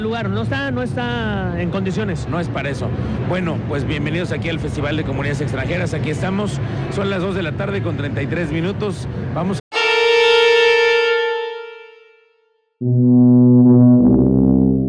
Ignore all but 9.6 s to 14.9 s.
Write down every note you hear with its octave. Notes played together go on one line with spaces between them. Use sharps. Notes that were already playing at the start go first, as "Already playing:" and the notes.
A4 A#4
B2
B2
C2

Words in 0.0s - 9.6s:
lugar, no está, no está en condiciones. No es para eso. Bueno, pues bienvenidos aquí al Festival de Comunidades Extranjeras. Aquí estamos. Son las 2 de la tarde con 33 minutos. Vamos